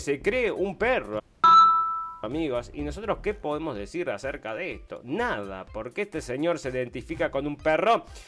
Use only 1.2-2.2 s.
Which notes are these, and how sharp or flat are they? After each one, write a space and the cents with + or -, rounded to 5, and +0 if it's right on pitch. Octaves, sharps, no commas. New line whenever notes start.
B5 +0 E6 +5